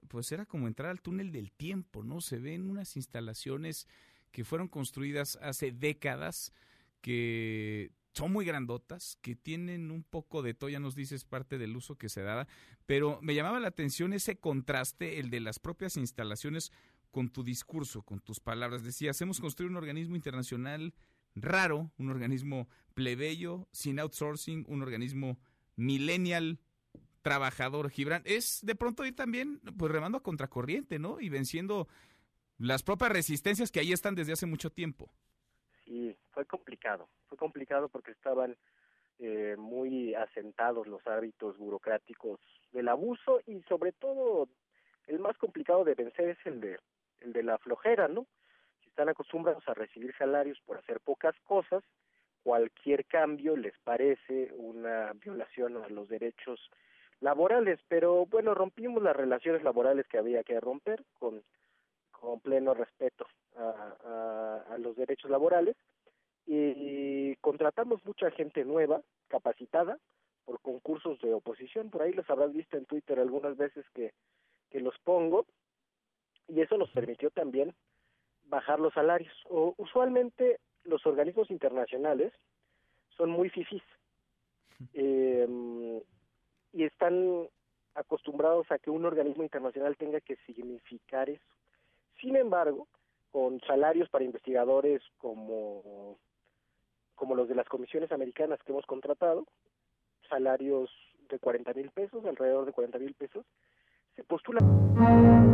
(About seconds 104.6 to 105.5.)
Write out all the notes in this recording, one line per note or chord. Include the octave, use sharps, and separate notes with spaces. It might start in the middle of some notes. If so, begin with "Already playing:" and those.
Already playing: G#1 F#2
A#1 G#2 A#3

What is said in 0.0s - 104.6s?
pues era como entrar al túnel del tiempo, ¿no? Se ven unas instalaciones que fueron construidas hace décadas, que son muy grandotas, que tienen un poco de todo, ya nos dices parte del uso que se daba, pero me llamaba la atención ese contraste, el de las propias instalaciones con tu discurso, con tus palabras. Decías, hemos construido un organismo internacional raro, un organismo plebeyo, sin outsourcing, un organismo millennial, trabajador, Gibran. Es de pronto ir también, pues remando a contracorriente, ¿no? Y venciendo las propias resistencias que ahí están desde hace mucho tiempo. Sí, fue complicado, fue complicado porque estaban eh, muy asentados los hábitos burocráticos del abuso y sobre todo el más complicado de vencer es el de el de la flojera, ¿no? Si están acostumbrados a recibir salarios por hacer pocas cosas, cualquier cambio les parece una violación a los derechos laborales, pero bueno, rompimos las relaciones laborales que había que romper con, con pleno respeto a, a, los derechos laborales y contratamos mucha gente nueva, capacitada, por concursos de oposición, por ahí los habrás visto en Twitter algunas veces que, que los pongo, y eso nos permitió también bajar los salarios. O, usualmente los organismos internacionales son muy fifís eh, y están acostumbrados a que un organismo internacional tenga que significar eso. Sin embargo, con salarios para investigadores como, como los de las comisiones americanas que hemos contratado, salarios de 40 mil pesos, alrededor de 40 mil pesos, se postula